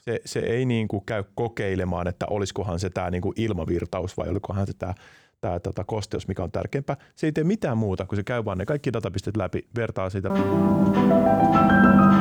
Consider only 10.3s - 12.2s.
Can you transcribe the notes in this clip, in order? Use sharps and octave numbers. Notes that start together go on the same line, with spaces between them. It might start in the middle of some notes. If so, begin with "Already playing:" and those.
Already playing: G3
G2
E3
G#1
G3
B3
B3 E5
G#1 G5
E3 G5
G1 E6
G1 G6
G1 E6
E4 D#6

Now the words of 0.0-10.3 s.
se, se ei niin kuin käy kokeilemaan, että olisikohan se tämä niin kuin ilmavirtaus vai olikohan se tämä tämä tota, kosteus, mikä on tärkeämpää. Se ei tee mitään muuta, kun se käy vaan ne kaikki datapisteet läpi, vertaa siitä